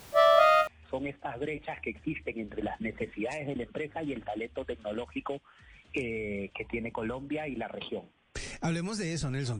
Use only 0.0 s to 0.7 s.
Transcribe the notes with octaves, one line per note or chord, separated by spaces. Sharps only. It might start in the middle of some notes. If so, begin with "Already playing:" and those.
D5 E5
D#5 F5